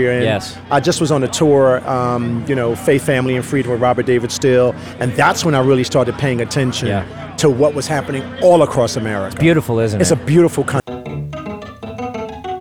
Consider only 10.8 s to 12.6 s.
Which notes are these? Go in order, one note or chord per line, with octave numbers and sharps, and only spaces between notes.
B2
D2
D#4
G#3
D5
A2
B3
A3
G#5
F#4